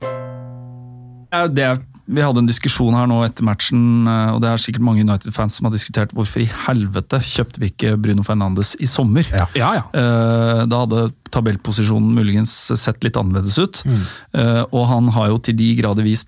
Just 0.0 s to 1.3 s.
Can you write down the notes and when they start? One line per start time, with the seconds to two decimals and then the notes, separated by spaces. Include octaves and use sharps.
0.02 B2 C5 E5